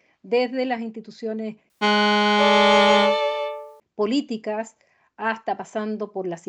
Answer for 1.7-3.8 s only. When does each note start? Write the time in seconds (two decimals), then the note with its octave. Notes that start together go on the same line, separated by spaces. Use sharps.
1.82 G#3 F#6
2.38 A4 D5